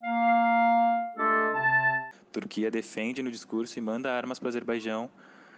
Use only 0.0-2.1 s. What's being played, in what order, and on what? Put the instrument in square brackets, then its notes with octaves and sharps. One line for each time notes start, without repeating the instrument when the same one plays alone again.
[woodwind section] A#3 F5
G#3 A3 D4 F4 G4 A4
C3 C4 A5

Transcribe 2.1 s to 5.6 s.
Turquia defende no discurso e manda armas para o Azerbaijão